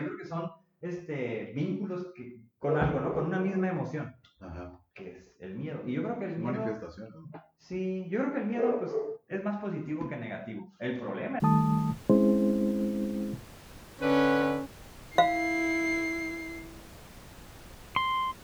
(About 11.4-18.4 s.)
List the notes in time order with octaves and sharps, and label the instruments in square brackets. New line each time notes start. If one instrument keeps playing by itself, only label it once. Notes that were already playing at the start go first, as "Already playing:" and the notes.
[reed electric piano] D#3 G3 A3 A5 D#6
G#3 C4 C#4 E4 G#4 C5
[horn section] D3 B4 [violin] C#4
[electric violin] E4 C7 [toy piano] F5
[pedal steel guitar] C6